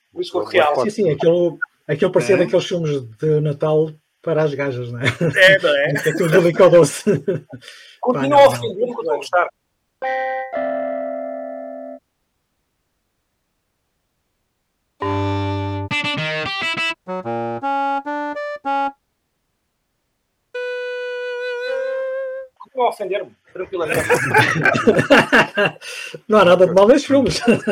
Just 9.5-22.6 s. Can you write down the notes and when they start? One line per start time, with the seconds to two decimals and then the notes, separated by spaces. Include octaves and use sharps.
10.02 C5 G5 A#6 B6
10.53 C4 D5 E5 F5
15.02 G2 D4
15.91 D4
16.04 D4
16.18 D#3
16.46 G4
16.63 E4
16.78 E4
17.08 F#3
17.25 A#2
17.63 C#4
18.06 D4
18.35 D5
18.65 C#4
20.55 B4
21.66 C5